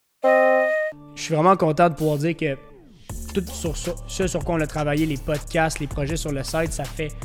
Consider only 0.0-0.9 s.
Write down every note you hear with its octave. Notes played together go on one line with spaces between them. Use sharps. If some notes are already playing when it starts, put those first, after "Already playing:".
C4 D#5